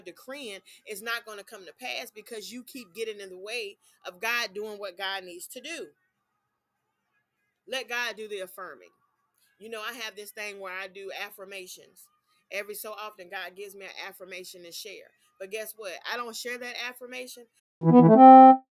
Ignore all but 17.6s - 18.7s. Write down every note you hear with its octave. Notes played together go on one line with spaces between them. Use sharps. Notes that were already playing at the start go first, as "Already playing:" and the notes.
E3
B3
E3
A3
C4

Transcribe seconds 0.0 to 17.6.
are decreeing is not going to come to pass because you keep getting in the way of God doing what God needs to do. Let God do the affirming. You know, I have this thing where I do affirmations. Every so often, God gives me an affirmation to share. But guess what? I don't share that affirmation